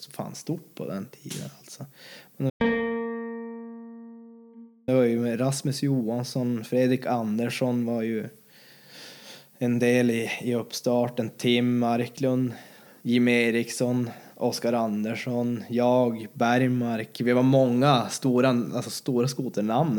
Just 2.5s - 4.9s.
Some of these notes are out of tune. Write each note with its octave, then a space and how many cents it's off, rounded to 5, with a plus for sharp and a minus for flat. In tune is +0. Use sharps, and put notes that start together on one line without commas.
A#3 -20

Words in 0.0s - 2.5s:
fan stort på den tiden alltså. Men